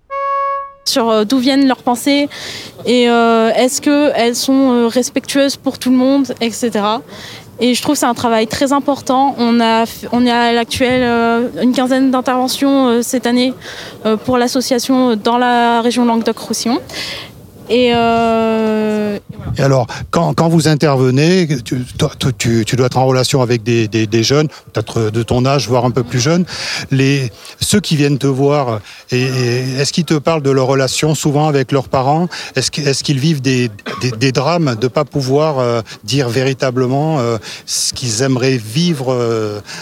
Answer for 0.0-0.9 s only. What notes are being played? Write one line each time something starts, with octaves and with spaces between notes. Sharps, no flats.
C#5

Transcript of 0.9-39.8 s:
sur d'où viennent leurs pensées et est-ce qu'elles sont respectueuses pour tout le monde, etc. Et je trouve que c'est un travail très important. On a, on est à l'actuel euh, une quinzaine d'interventions euh, cette année euh, pour l'association dans la région Languedoc-Roussillon. Et, euh, et, alors, quand, quand, vous intervenez, tu, tu, tu, dois être en relation avec des, des, des jeunes, peut-être de ton âge, voire un peu plus jeunes. Les, ceux qui viennent te voir, et, est-ce qu'ils te parlent de leur relation souvent avec leurs parents? Est-ce qu'ils vivent des, des, drames de ne pas pouvoir euh, dire véritablement euh, ce qu'ils aimeraient vivre